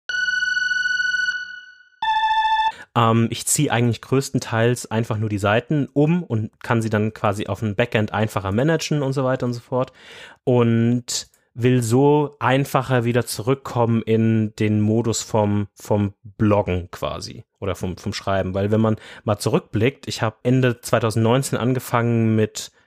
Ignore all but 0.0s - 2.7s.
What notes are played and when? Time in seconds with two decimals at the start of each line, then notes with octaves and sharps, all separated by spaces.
0.09 F#6
2.02 A5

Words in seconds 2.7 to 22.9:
ähm, ich ziehe eigentlich größtenteils einfach nur die Seiten um und kann sie dann quasi auf dem Backend einfacher managen und so weiter und so fort. Und will so einfacher wieder zurückkommen in den Modus vom, vom Bloggen quasi oder vom, vom Schreiben. Weil wenn man mal zurückblickt, ich habe Ende 2019 angefangen mit